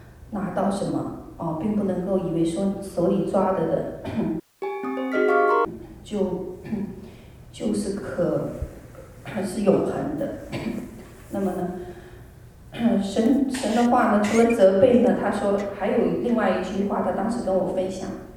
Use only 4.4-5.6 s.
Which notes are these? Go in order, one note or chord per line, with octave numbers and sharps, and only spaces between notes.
G4 G#5
C4 D#6
C5
D#4 F#4 G#4 D#5 F6 B6
G4 F5 C#6 D6 F6
A#4 A#5 C6 C#6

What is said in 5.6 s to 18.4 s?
就就是可还是永恒的。那么呢，神神的话呢，除了责备呢，他说还有另外一句话，他当时跟我分享，